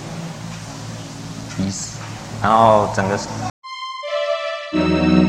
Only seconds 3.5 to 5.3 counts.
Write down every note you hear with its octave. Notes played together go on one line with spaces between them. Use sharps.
C6
D5 E5
E2 F#3 D#4 E6